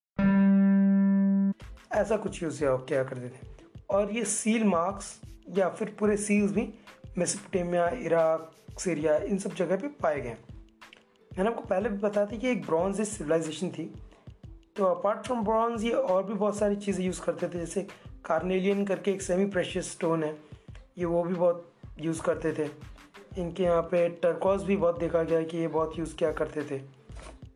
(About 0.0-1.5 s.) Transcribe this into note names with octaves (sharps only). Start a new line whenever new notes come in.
G3